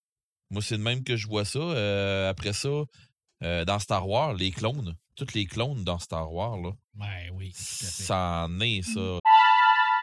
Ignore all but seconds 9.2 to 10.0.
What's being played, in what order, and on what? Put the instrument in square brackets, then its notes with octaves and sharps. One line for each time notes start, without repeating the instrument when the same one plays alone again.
[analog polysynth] A5 B5 F6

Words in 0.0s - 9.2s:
Moi, c'est de même que je vois ça. Euh, après ça, euh, dans Star Wars, les clones, toutes les clones dans Star Wars, là, Ouais, oui, tout à fait. ça en est, ça.